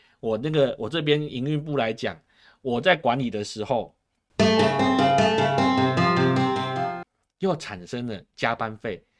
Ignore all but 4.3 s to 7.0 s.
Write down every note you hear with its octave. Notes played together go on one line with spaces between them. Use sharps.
A3
C#3
C4
C#3
A3
C#3
C4
C3
F3
C3
C4
C3
F3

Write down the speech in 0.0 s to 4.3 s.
我那个我这边营运部来讲，我在管理的时候